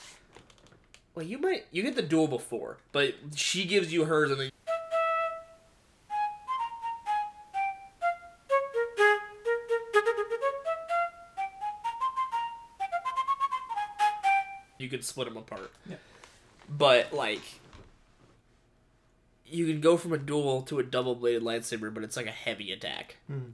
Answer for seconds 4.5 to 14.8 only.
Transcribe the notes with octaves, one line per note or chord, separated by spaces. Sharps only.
E5
E5
G#5
C6
A#5
A#5
G#5
G5
F5
C#5
A#4
G#4
A#4
A#4
G#4
A#4
G#4
A#4
C#5
E5
F5
G5
G#5
A#5
C6
C6
A#5
G5
F5
C6
C6
C#6
C#6
C6
A#5
G#5
G#5
G5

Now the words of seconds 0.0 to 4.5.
Well, you might you get the dual before, but she gives you hers, and then